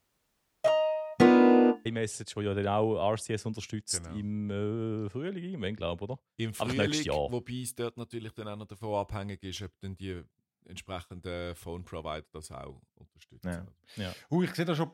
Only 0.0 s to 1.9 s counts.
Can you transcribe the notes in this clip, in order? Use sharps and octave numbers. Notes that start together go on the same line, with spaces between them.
D#5 E5 A#5
B3 D4 D#4 F4 A#4 B4